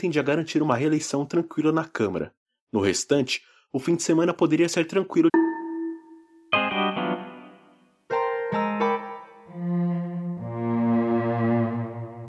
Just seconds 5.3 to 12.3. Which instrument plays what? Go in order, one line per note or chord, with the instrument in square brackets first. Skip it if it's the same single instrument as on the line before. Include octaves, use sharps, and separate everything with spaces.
[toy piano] E4
[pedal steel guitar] G#3 C4 G#4 C5 D#5
G3 D4 F#4 D#5 G5
E3 F#3 B3 D4 F4
[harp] A#4 C5 G5 A5 A#5 C6
G#3 C5 A5 A#5 E6 D#7
A#4 C#5 G5 A5 B5 D6
[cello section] F3
A#2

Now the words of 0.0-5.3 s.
tende a garantir uma reeleição tranquila na Câmara. No restante, o fim de semana poderia ser tranquilo